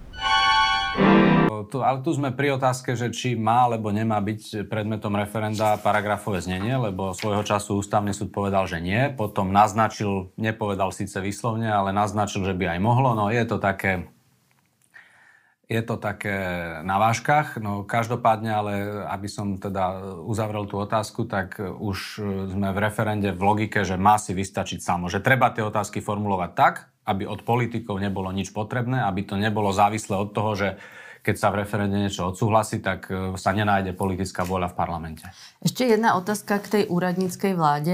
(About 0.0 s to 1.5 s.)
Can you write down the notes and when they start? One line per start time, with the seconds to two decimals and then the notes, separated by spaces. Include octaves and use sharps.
0.19 G5 A5 C#6 F#6
0.96 D3 E3 G3 A#3 C4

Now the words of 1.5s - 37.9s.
tu, ale tu sme pri otázke, že či má alebo nemá byť predmetom referenda paragrafové znenie, lebo svojho času ústavný súd povedal, že nie, potom naznačil, nepovedal síce vyslovne, ale naznačil, že by aj mohlo, no je to také je to také na váškach, no každopádne, ale aby som teda uzavrel tú otázku, tak už sme v referende v logike, že má si vystačiť samo. Že treba tie otázky formulovať tak, aby od politikov nebolo nič potrebné, aby to nebolo závislé od toho, že keď sa v referende niečo odsúhlasí, tak e, sa nenájde politická vôľa v parlamente. Ešte jedna otázka k tej úradníckej vláde.